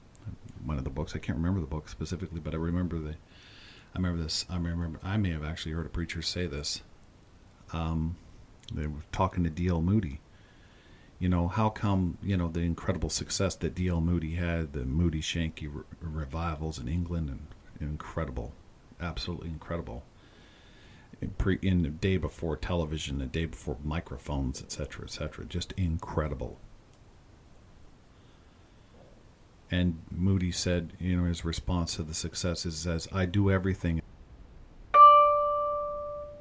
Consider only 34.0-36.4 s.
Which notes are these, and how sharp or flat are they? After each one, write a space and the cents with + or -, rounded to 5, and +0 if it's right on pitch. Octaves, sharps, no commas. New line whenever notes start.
D5 +0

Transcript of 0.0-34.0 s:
one of the books, I can't remember the book specifically, but I remember the, I remember this, I remember, I may have actually heard a preacher say this. Um, they were talking to D.L. Moody. You know, how come, you know, the incredible success that D.L. Moody had, the Moody Sankey re- revivals in England, and incredible, absolutely incredible. In, pre, in the day before television, the day before microphones, etc., etc., just incredible and Moody said, you know, his response to the success is says, I do everything